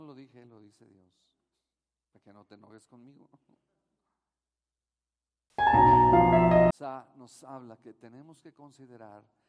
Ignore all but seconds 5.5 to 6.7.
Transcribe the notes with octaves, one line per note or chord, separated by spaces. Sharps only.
G#5
A5
B1 A#5
A5
F3 F5
E5
D#5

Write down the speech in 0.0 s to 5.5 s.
lo dije, lo dice Dios, para que no te enojes conmigo. O